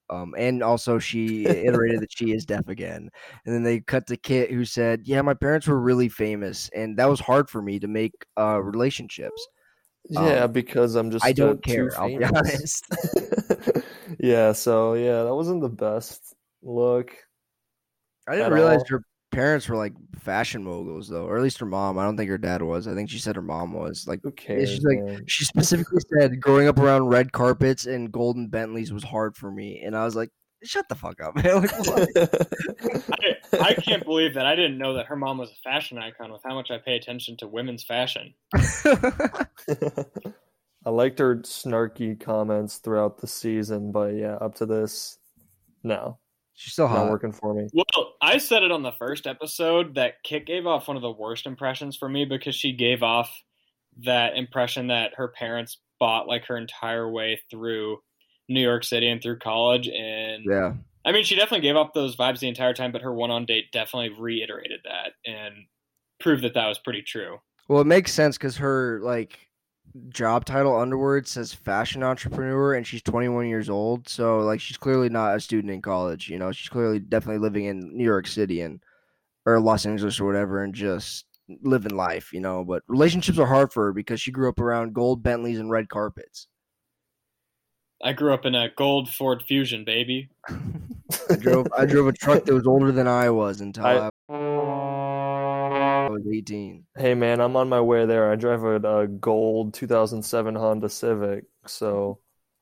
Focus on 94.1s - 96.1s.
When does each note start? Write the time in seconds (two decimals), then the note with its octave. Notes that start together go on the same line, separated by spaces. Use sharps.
94.30 D3
94.58 C#3
95.71 C#3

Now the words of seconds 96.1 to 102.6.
was 18. Hey man, I'm on my way there. I drive a, a gold 2007 Honda Civic, so